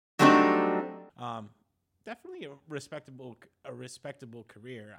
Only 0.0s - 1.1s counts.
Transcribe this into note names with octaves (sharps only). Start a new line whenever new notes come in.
F#3 G3 A3 C4 D4 D#4